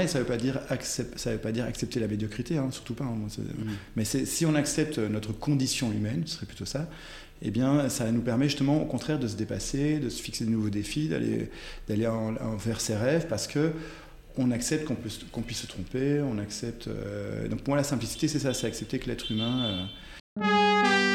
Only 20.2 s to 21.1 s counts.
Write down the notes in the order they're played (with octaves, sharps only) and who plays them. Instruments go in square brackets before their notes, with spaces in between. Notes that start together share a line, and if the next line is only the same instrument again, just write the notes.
[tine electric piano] G#3
[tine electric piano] G3 [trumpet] G#4
[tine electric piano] B3 [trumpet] G4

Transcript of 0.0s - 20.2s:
Ça ne veut pas dire ça veut pas dire accepter la médiocrité, hein, surtout pas. Hein, mm. Mais si on accepte notre condition humaine, ce serait plutôt ça. Eh bien, ça nous permet justement, au contraire, de se dépasser, de se fixer de nouveaux défis, d'aller d'aller vers ses rêves, parce que on accepte qu'on qu'on puisse se tromper, on accepte. Euh, donc pour moi, la simplicité, c'est ça, c'est accepter que l'être humain